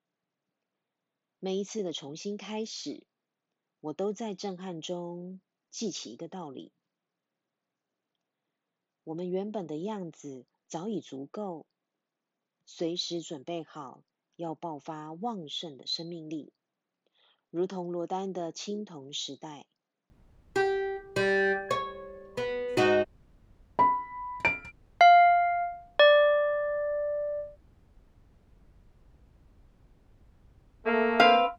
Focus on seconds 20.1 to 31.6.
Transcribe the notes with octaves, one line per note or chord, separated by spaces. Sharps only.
G4
G3
C#5
B3
G#2 D#4 F#4
B5
D7
F5
D5
A3 A#3
C4 B4 F5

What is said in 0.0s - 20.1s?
每一次的重新开始，我都在震撼中记起一个道理：我们原本的样子早已足够，随时准备好要爆发旺盛的生命力，如同罗丹的青铜时代。